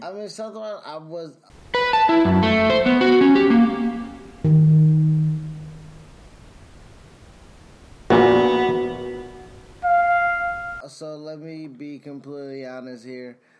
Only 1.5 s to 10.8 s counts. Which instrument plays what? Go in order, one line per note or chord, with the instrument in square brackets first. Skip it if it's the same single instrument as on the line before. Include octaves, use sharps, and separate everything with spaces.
[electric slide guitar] B4
A5
E4
F#2
A3
C5
B3
F#4
C#4
G4
A#3
[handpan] D#3
[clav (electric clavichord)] A#1 A#2 [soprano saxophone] B3 [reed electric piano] F#4
[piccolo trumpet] F5